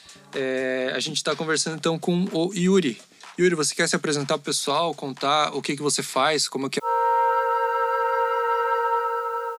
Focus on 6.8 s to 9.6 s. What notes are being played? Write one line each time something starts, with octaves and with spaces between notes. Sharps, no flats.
A#4 C5 A#5 E6